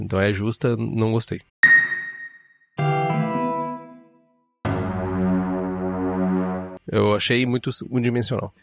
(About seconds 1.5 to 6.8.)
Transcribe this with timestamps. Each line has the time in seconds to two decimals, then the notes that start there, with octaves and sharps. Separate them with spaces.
1.63 A#6
2.78 D3 E3 G4 F5
3.10 D#3 A3 E4 B4
3.35 B3
4.65 G#1 F#2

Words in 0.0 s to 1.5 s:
Então é justa, não gostei.